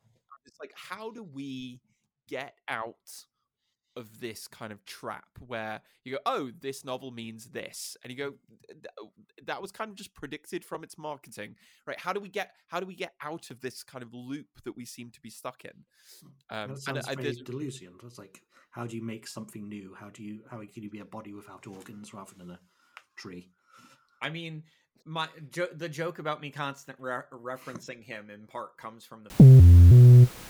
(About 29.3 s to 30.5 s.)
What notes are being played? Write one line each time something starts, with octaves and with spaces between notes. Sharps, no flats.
C3
F2
B2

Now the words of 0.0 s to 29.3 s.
it's like how do we get out of this kind of trap where you go, oh, this novel means this, and you go, that was kind of just predicted from its marketing, right? How do we get how do we get out of this kind of loop that we seem to be stuck in? Um, that and sounds I- very there's- Deleuzian. It's like how do you make something new? How do you how can you be a body without organs rather than a tree? I mean, my jo- the joke about me constant re- referencing him in part comes from the